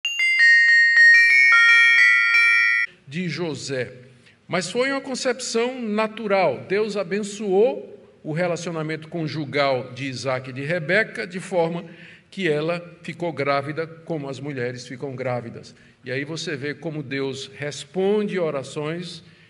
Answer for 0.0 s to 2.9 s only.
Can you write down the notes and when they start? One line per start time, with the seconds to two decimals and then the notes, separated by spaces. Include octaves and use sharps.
0.05 F7
0.19 C7
0.39 A#6
0.68 A#6
0.97 A#6
1.14 D7
1.30 C#7
1.52 F6
1.69 D7
1.98 B6
2.34 D7